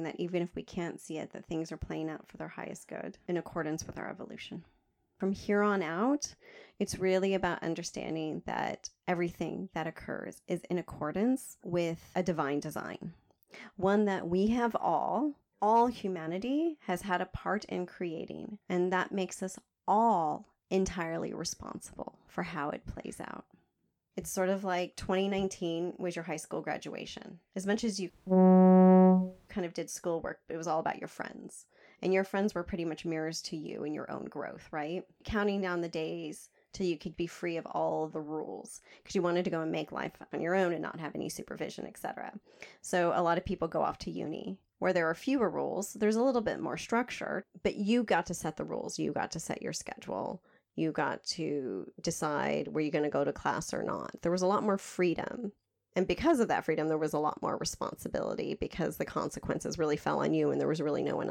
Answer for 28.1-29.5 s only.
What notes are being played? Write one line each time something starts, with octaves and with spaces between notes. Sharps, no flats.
F#3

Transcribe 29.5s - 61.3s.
kind of did schoolwork, it was all about your friends. And your friends were pretty much mirrors to you and your own growth, right? Counting down the days till you could be free of all the rules because you wanted to go and make life on your own and not have any supervision, etc. So a lot of people go off to uni where there are fewer rules. There's a little bit more structure, but you got to set the rules. You got to set your schedule. You got to decide were you going to go to class or not. There was a lot more freedom. And because of that freedom, there was a lot more responsibility because the consequences really fell on you and there was really no one